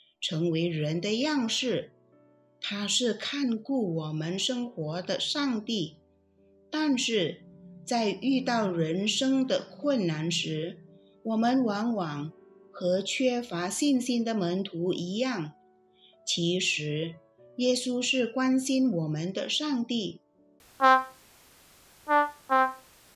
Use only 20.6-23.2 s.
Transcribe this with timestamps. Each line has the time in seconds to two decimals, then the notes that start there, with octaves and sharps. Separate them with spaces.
20.82 C4
22.09 D4
22.51 C4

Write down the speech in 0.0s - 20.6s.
成为人的样式。他是看顾我们生活的上帝。但是在遇到人生的困难时，我们往往。和缺乏信心的门徒一样，其实耶稣是关心我们的上帝。